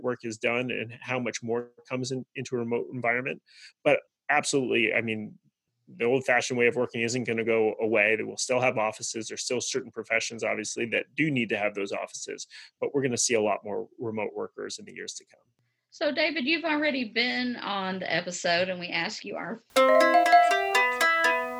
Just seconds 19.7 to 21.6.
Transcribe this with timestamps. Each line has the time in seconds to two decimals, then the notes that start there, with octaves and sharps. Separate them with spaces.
19.76 C4 C5
19.89 D#5
19.95 E5
20.01 E4
20.14 F5
20.26 E4
20.32 F5
20.51 G4
20.75 B3
21.01 E4
21.24 B3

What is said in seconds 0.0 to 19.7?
work is done and how much more comes in, into a remote environment. But absolutely, I mean, the old fashioned way of working isn't going to go away. We'll still have offices. There's still certain professions, obviously, that do need to have those offices, but we're going to see a lot more remote workers in the years to come. So, David, you've already been on the episode and we asked you our